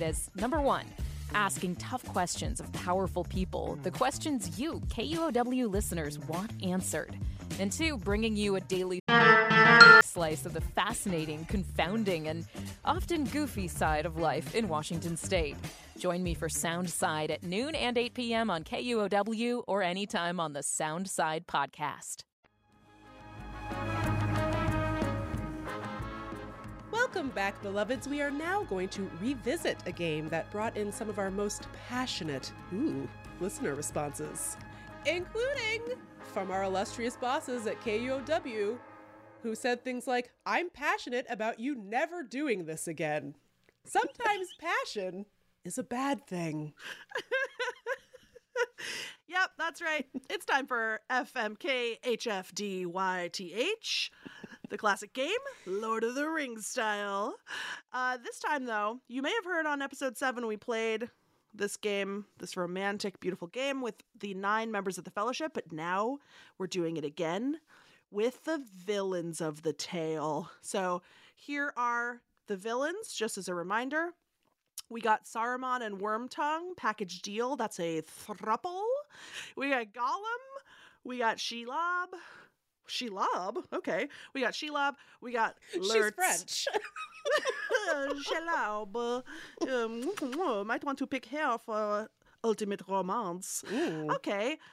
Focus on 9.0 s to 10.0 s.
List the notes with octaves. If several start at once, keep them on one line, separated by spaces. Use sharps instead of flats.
A#3
A3
A3
A#3
A3 F6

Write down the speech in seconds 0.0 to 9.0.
as number one, asking tough questions of powerful people, the questions you, KUOW listeners, want answered. And two, bringing you a daily